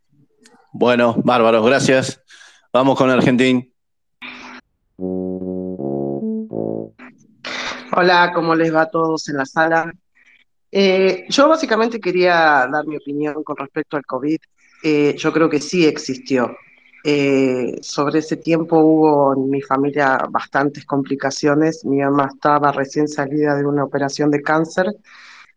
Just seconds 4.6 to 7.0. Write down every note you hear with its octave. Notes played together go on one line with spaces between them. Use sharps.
F#2
F#2
C#2
A3
A1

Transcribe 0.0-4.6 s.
Bueno, bárbaro, gracias. Vamos con Argentina.